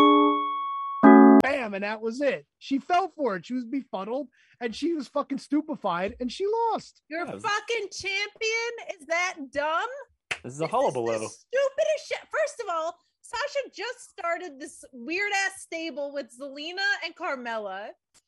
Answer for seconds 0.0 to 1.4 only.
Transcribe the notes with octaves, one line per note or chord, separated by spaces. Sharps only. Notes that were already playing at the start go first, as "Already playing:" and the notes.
Already playing: D4 G#4 C#6
A3 C#4 F#4